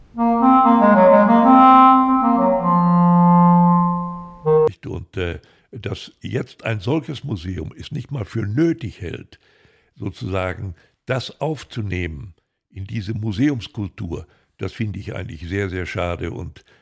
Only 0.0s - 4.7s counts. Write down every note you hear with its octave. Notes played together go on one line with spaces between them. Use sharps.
A#3
C4
A#3
G#3
F#3
G#3
A#3
C4
C4
A#3
F#3
F3
D#3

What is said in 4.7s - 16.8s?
Und äh, dass jetzt ein solches Museum es nicht mal für nötig hält, sozusagen das aufzunehmen in diese Museumskultur, das finde ich eigentlich sehr, sehr schade und